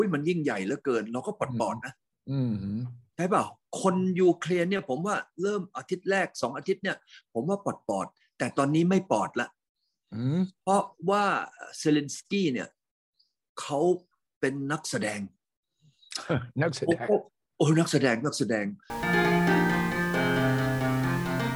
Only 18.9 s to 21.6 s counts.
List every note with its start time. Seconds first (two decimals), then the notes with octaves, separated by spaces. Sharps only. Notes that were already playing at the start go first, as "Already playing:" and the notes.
Already playing: A#2
19.03 F3
19.13 F4 G#4
19.25 F3
19.47 A#2 D#4 G4
19.69 F3
19.91 F3
20.14 C3 G#3 C4
20.36 C3
20.58 C3
20.81 C3
21.03 F3
21.26 C3
21.39 A#3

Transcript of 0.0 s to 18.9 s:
มันยิ่งใหญ่เหลือเกิน เราก็ปลดปอดนะอืมใช่เปล่าคนยูเครนเนี่ย ผมว่าเริ่มอาทิตย์แรกสองอาทิตย์เนี่ยผมว่าปลอดปอดแต่ตอนนี้ไม่ปลอดละอืมเพราะว่าเซเลนสกี้เนี่ยเขาเป็นนักแสดงนักแสโอ้ดงโหโอ้นักแสดงนักแสดง